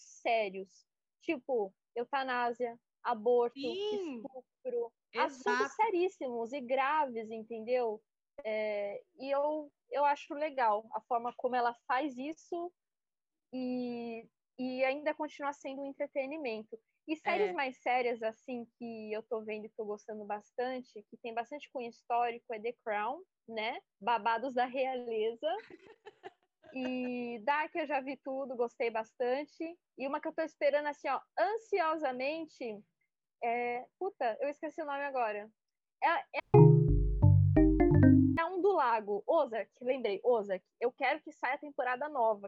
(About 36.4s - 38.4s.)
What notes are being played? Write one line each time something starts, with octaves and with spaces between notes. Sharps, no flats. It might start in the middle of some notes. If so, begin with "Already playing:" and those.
C3 D#3 F4 G#4
G1
G2 D3
G1 D#4 G4
D4 F4
G2 D3 D4
C4 D#4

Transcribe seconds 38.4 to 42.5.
é um do lago, Ozark, lembrei, Ozark. Eu quero que saia a temporada nova,